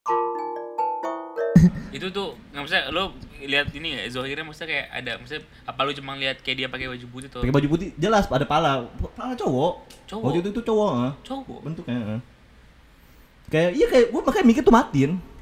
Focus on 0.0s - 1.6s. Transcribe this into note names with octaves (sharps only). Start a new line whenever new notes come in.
F4 A#4 A5 B5 C6 D6
D#4 G#5
D5
B4 G#5 A5
E4 C5 E5 G5 C#6 D#6
A#4 C#5 D5 E5